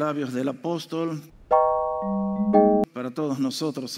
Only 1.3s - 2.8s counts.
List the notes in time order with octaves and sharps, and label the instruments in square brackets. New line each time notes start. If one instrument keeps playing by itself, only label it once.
[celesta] B4 D#5 G5 A#5 C#6
[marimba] G3
G#3
[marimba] A#3 [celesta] D#4 G#4 D#5 G5